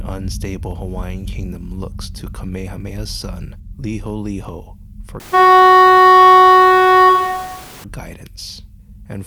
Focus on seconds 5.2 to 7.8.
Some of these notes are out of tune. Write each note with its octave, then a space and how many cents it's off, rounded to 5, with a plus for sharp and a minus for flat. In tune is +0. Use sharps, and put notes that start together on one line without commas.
F#4 +5